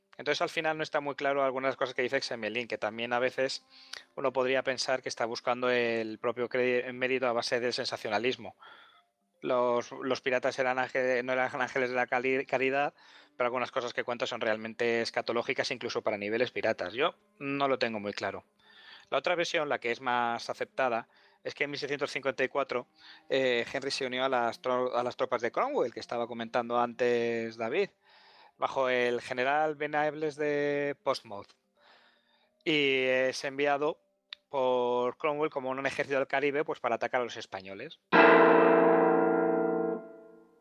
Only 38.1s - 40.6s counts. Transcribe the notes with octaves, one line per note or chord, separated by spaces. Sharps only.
F3 A#3 E4 F4 A4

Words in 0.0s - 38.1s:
entonces al final no está muy claro algunas cosas que dice Xemelin, que también a veces uno podría pensar que está buscando el propio mérito a base del sensacionalismo. Los, piratas eran no eran ángeles de la caridad, pero algunas cosas que cuenta son realmente escatológicas incluso para niveles piratas. Yo no lo tengo muy claro. La otra versión, la que es más aceptada, es que en 1654 eh, Henry se unió a las, a las tropas de Cromwell, que estaba comentando antes David bajo el general Benables de Portsmouth y es enviado por Cromwell como un ejército del Caribe pues para atacar a los españoles.